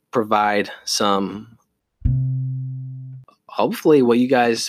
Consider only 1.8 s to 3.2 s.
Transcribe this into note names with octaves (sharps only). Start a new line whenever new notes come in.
C3